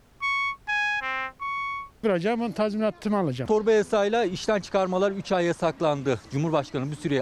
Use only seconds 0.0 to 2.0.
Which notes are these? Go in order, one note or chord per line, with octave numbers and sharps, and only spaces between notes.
C#6
G#5
C4
C#6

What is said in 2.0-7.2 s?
vereceğim, ben tazminatımı alacağım. Torba yasayla işten çıkarmalar 3 ay yasaklandı. Cumhurbaşkanı bu süreyi